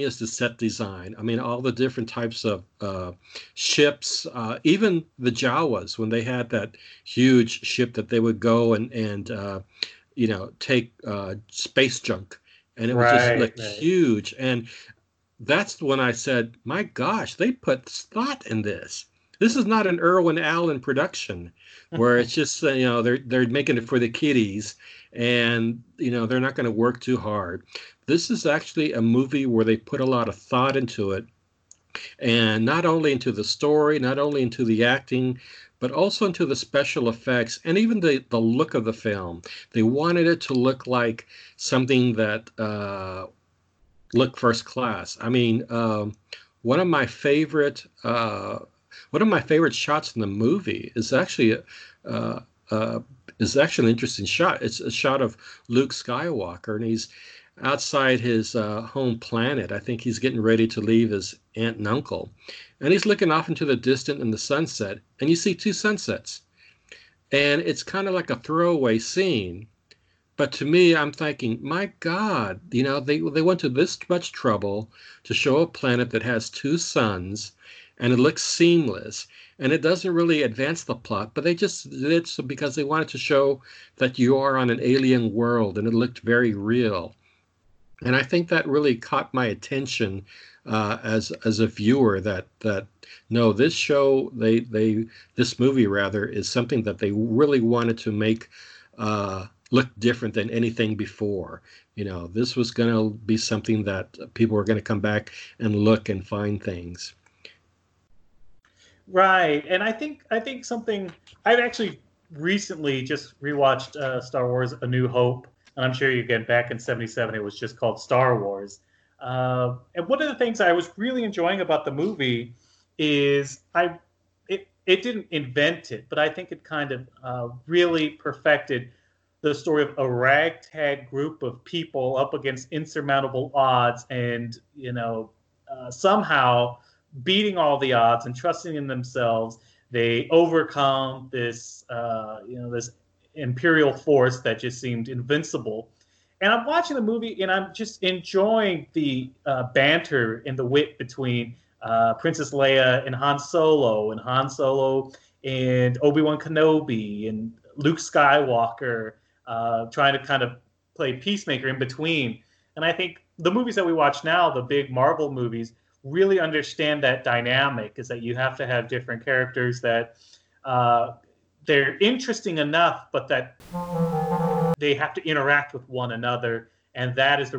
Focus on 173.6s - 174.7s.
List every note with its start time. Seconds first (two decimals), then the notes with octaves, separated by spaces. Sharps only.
173.72 F3
173.92 E3
174.10 D#3
174.30 F3
174.38 E3
174.47 D#3
174.55 E3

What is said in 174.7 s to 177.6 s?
they have to interact with one another. And that is the